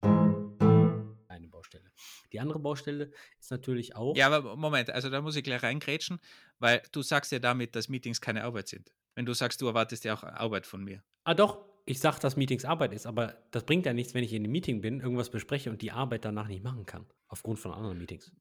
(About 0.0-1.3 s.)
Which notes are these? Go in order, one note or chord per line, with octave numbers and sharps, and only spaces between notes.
G#2 E3 G#3
A2 E3 A3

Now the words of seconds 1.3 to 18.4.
eine Baustelle. Die andere Baustelle ist natürlich auch. Ja, aber Moment, also da muss ich gleich reingrätschen, weil du sagst ja damit, dass Meetings keine Arbeit sind. Wenn du sagst, du erwartest ja auch Arbeit von mir. Ah, doch. Ich sag, dass Meetings Arbeit ist, aber das bringt ja nichts, wenn ich in einem Meeting bin, irgendwas bespreche und die Arbeit danach nicht machen kann. Aufgrund von anderen Meetings.